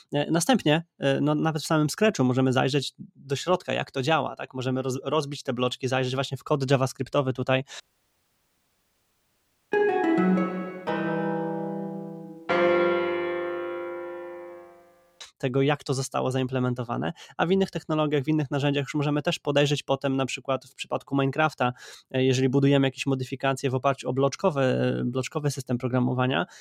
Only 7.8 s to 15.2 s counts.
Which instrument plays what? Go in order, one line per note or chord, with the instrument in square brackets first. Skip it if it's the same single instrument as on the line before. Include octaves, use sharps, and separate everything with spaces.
[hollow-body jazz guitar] G#4
F#4
E4
F#3
C#5
[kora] E3 D#4 [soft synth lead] G3
[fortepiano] G2 F3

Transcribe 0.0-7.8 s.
Następnie, no, nawet w samym Scratchu możemy zajrzeć do środka, jak to działa, tak? Możemy roz, rozbić te bloczki, zajrzeć właśnie w kod JavaScriptowy tutaj